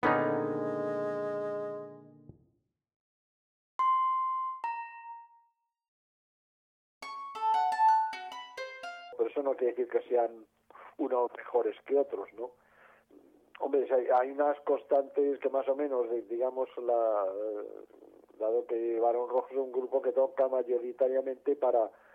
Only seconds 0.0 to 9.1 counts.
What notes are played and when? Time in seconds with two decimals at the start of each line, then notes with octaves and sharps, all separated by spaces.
0.03 A#2 D3 D#3 G#3 B3 C#4 D#4
3.79 C6
4.64 A#5
7.02 C#6
7.35 A4
7.54 F#5
7.72 A5
7.88 F#6
8.13 F#4
8.32 B5
8.57 C5
8.83 F5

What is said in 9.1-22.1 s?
Pero eso no quiere decir que sean unos mejores que otros, ¿no? Hombre, hay, unas constantes que más o menos, digamos, la, eh, dado que Barón Rojo es un grupo que toca mayoritariamente para,